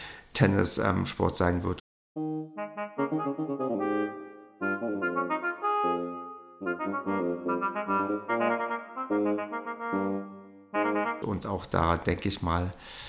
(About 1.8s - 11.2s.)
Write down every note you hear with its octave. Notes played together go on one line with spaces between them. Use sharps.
D#3
G#3
G#3
C#3 A#3
D#3
G#4
C#3
D#3
C#3
C3 G#4
A#2
G2
G#2 G4
G2 F4
A#2
G#2
G2
F2 F4
C#4
D#4
F4
G#4
F2
G2
F2 F4
D#4
G2
C#4
G2 A#3
F2
F2 G3
G3
G#3
G2 G3
G2
G#2
A#2 A#3
G#3
A#3
A#3
A#3
C4
G#2 A#3
G#3
G#3
A#3
A#3
A#3
G2
G#2 G#3
A#3
G#3
A#3